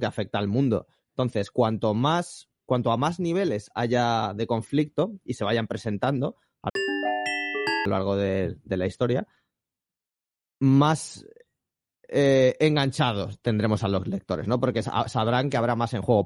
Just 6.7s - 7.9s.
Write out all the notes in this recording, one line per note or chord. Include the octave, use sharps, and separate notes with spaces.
G4 A6 F7
D4
D#5 F#5 A5
B6 E7 G7
G#4
E4 A5 G#6 F7